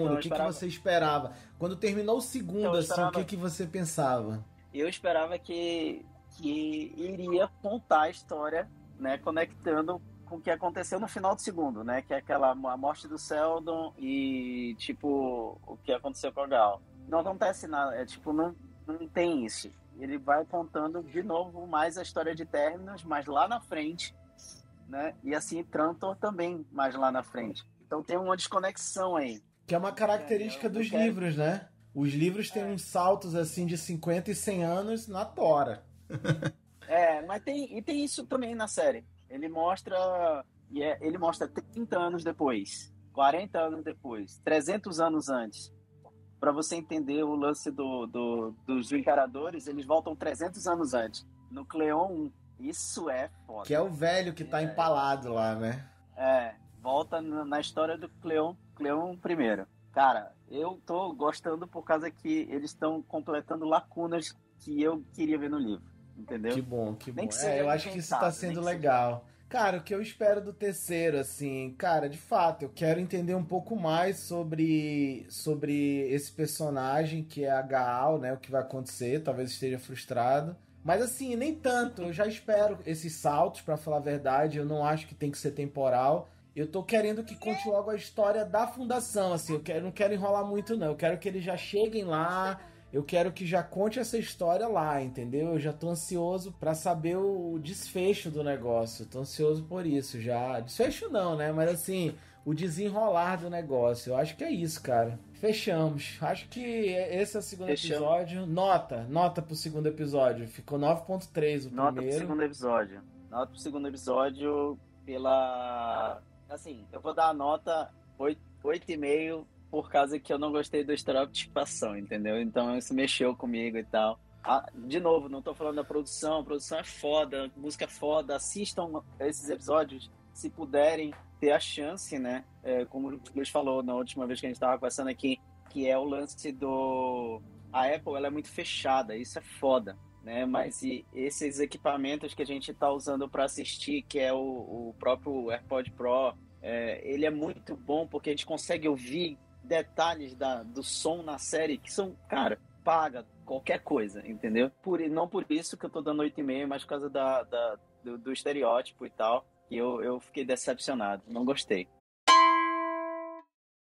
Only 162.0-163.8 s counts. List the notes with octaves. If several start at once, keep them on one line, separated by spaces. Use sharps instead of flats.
E4 C6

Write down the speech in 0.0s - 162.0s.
então, o que, que você esperava? Quando terminou o segundo, então, assim, esperava... o que, que você pensava? Eu esperava que, que iria contar a história, né, conectando com o que aconteceu no final do segundo, né? Que é aquela a morte do Seldon e, tipo, o que aconteceu com a Gal. Não acontece nada, é tipo, não, não tem isso. Ele vai contando de novo mais a história de Terminus, mas lá na frente, né? E assim, Trantor também mais lá na frente. Então tem uma desconexão aí. Que é uma característica é, dos quero... livros, né? Os livros têm é. uns saltos assim de 50 e 100 anos na tora. é, mas tem e tem isso também na série. Ele mostra. E é, ele mostra 30 anos depois, 40 anos depois, 300 anos antes. Para você entender o lance do, do, dos encaradores, eles voltam 300 anos antes. No Cleon 1. Isso é foda. Que é o velho que tá é, empalado lá, né? É, volta na história do Cleon, Cleon primeiro. Cara, eu tô gostando por causa que eles estão completando lacunas que eu queria ver no livro entendeu? Que bom, que bom. é, eu acho que isso tá sendo legal. Cara, o que eu espero do terceiro, assim, cara, de fato, eu quero entender um pouco mais sobre, sobre esse personagem que é a Gaal, né? O que vai acontecer, talvez esteja frustrado. Mas assim, nem tanto, eu já espero esses saltos, para falar a verdade, eu não acho que tem que ser temporal. Eu tô querendo que conte logo a história da fundação, assim, eu quero, não quero enrolar muito não, eu quero que eles já cheguem lá eu quero que já conte essa história lá, entendeu? Eu já tô ansioso para saber o desfecho do negócio. tô ansioso por isso já. Desfecho não, né? Mas assim, o desenrolar do negócio. Eu acho que é isso, cara. Fechamos. Acho que esse é o segundo Fechamos. episódio. Nota, nota pro segundo episódio. Ficou 9.3 o nota primeiro. Nota pro segundo episódio. Nota pro segundo episódio pela assim, eu vou dar a nota 8,5 por causa que eu não gostei do estereotipação, entendeu? Então isso mexeu comigo e tal. Ah, de novo, não tô falando da produção, a produção é foda, música é foda, assistam esses episódios se puderem ter a chance, né? É, como o Luiz falou na última vez que a gente tava conversando aqui, que é o lance do. A Apple ela é muito fechada, isso é foda. Né, mas e esses equipamentos que a gente está usando para assistir, que é o, o próprio AirPod Pro, é, ele é muito bom porque a gente consegue ouvir detalhes da, do som na série que são, cara, paga qualquer coisa, entendeu? Por, não por isso que eu tô dando 8,5, mas por causa da, da do, do, estereótipo e tal, que eu, eu fiquei decepcionado, não gostei,